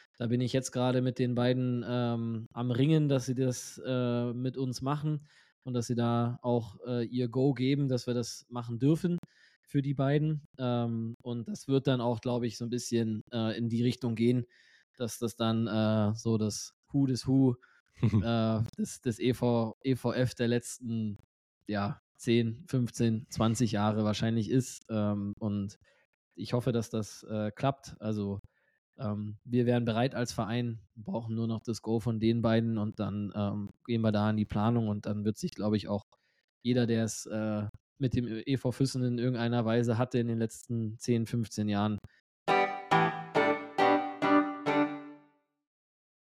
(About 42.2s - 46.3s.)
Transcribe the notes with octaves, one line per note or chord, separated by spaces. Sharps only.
G3 B3 G4
A2 E3 B3 G4
A2 G3 D4 A4
B2 B3 D4 G4
B2 G3 D4
D3 G3 D4 A4